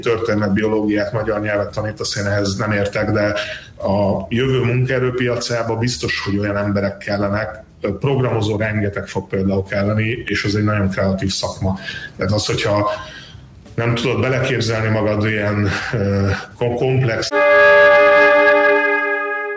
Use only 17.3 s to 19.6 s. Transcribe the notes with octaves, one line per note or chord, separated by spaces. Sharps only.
D4 G#4